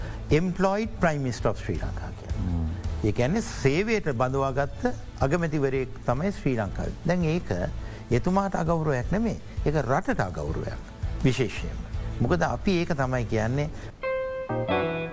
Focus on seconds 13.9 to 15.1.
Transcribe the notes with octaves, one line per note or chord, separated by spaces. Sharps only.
C5
A#2 D#4 G4
F#2 D4 F#4 B4 E5
E3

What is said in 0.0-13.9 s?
එම්පලොයිඩ් ප්‍රයිමිස්ට of ශ්‍රී ලංකා කිය. ඒඇන්නේ සේවයට බඳවාගත්ත අගමැතිවරයෙක් තමයි ශ්‍රී ලංකාව. දැන් ඒක එතුමාට අගෞරුවයක් නෙමේ එක රටට අගෞරුවයක් විශේෂයෙන්. මොකද අපි ඒක තමයි කියන්නේ